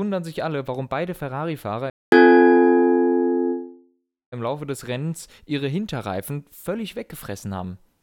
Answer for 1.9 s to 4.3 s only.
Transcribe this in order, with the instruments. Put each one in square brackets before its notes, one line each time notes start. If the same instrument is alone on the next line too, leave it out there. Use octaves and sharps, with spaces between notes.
[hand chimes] C4 F4 A4 G#5 G#6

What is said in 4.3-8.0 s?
im Laufe des Rennens ihre Hinterreifen völlig weggefressen haben.